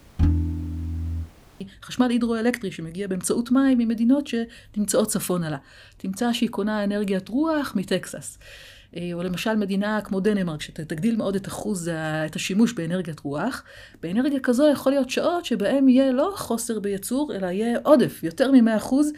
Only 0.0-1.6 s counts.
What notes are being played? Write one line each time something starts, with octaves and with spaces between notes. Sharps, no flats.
E2 D4